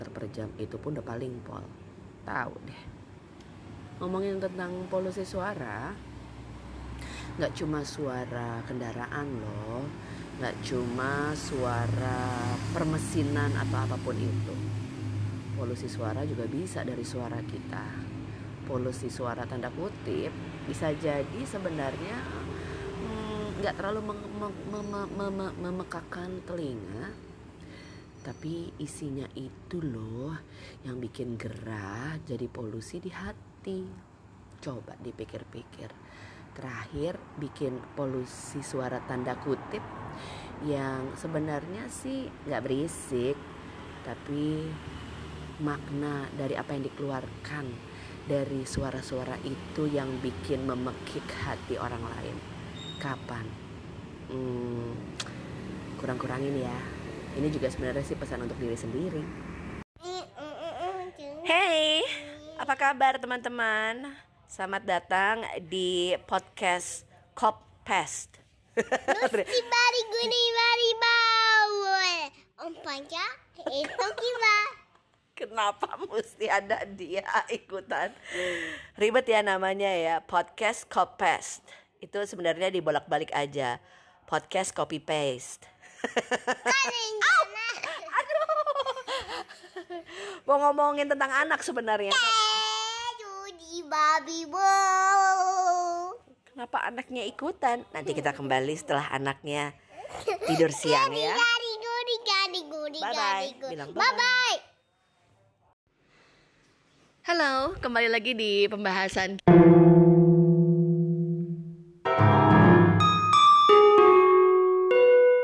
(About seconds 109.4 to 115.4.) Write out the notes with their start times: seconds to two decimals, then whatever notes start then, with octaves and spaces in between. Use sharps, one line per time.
109.48 E3 F3
112.05 G4 A#4 C5 E5 F#5
112.18 C#2 G#2 G#5 D6
112.31 A#4 G#5 A#5
112.48 E1 G#3 G#6
112.62 F3 B3 F4
113.00 D#6
113.33 D6
113.69 G#4
113.98 F#4
114.91 B4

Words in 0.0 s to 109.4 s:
per jam itu pun udah paling pol. Tahu deh. Ngomongin tentang polusi suara nggak cuma suara kendaraan loh nggak cuma suara permesinan atau apa pun itu. Polusi suara juga bisa dari suara kita. Polusi suara tanda kutip bisa jadi sebenarnya hmm, nggak hmm, terlalu memekakan telinga tapi isinya itu loh yang bikin gerah jadi polusi di hati. Coba dipikir-pikir. Terakhir bikin polusi suara tanda kutip yang sebenarnya sih nggak berisik tapi makna dari apa yang dikeluarkan dari suara-suara itu yang bikin memekik hati orang lain kapan hmm, kurang-kurangin ya ini juga sebenarnya sih pesan untuk diri sendiri Hey apa kabar teman-teman Selamat datang di podcast Cop Pest. Nusi bari guni bari bawul. Om Panca itu gimana? Kenapa mesti ada dia ikutan? Ribet ya namanya ya, podcast Cop Pest. Itu sebenarnya dibolak-balik aja. Podcast copy paste. Aduh. Mau ngomongin tentang anak sebenarnya babi bo. Kenapa anaknya ikutan? Nanti kita kembali setelah anaknya tidur siang ya. Bye bye. Bilang bye bye. Halo, kembali lagi di pembahasan